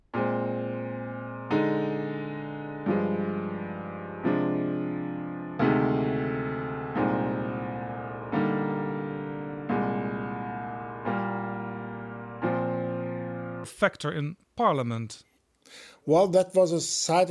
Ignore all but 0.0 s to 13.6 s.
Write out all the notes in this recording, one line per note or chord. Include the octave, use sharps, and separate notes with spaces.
A#2 G#3 C4
D3 G#3 D#4
G2 F3 G#3
C3 F3 G#3 D4
D2 C3 D#3 G#3
C2 A#2 G#3 C4 D#4
D3 G3 A#3 D#4
C2 A#2 G#3
A#2 G3 A#3
A#2 F3 C4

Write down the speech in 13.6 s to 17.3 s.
factor in parliament. Well, that was a side